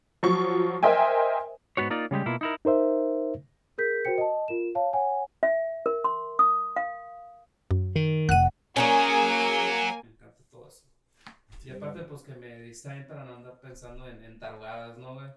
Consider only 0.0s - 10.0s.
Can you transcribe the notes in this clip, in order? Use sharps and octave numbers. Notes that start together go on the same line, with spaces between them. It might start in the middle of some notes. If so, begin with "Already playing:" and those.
F3 F#3 C#6
A#4 C5 D#5 E5 G5 G#5
G#2 B3 F#4 C#5
A#3 D#4 F4 D5
C#3 G3 G#3 G4
B2 A#3 E4 F4
D#4 E4 A#4
D#4 A#4 C5 E5
G#4 A#4 G6 B6
F#4 A#4 C5 G5 C#7
D#5 A5
F4 A#4 E7
C#5 F5 A5
C#5 F#5 G#5
E5
A#4
C6
D#6
F5
F#2
D#3
F1 F#5 F#6 D#7
F#3 A#3 C#4 D#4 G#4 G#5